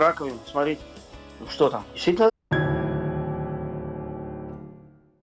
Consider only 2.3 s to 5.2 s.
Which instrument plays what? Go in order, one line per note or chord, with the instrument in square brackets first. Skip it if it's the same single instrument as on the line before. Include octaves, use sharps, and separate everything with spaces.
[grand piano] D1 D#2 E4 G#6